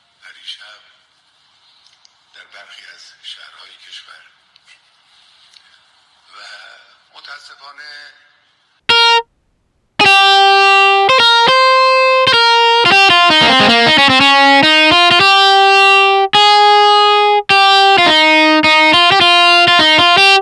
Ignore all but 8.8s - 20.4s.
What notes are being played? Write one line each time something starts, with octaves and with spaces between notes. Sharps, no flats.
A#4
G#4
G4
C5
A#4
C5
C5
A#4
F4
G4
F4
D#4
A#3
C4
G#3
A#3
D#4
C#4
C4
C#4
D#4
F4
F4
G4
G#4
G4
F4
D#4
D#4
F4
G4
F4
F4
D#4
F4
G4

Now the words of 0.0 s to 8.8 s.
پریشب در برخی از شهرهای کشور و متاسفانه